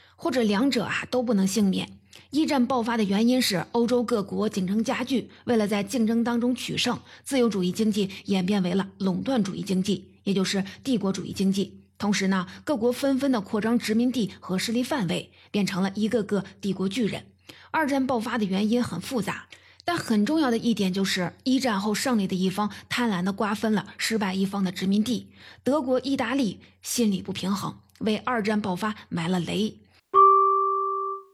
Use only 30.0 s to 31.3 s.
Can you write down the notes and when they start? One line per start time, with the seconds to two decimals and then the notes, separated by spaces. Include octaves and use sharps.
30.14 G4 C#6 D6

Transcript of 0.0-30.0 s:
或者两者啊都不能幸免。一战爆发的原因是欧洲各国竞争加剧，为了在竞争当中取胜，自由主义经济演变为了垄断主义经济，也就是帝国主义经济。同时呢，各国纷纷的扩张殖民地和势力范围，变成了一个个帝国巨人。二战爆发的原因很复杂。但很重要的一点就是，一战后胜利的一方贪婪地瓜分了失败一方的殖民地。德国、意大利心理不平衡，为二战爆发埋了雷。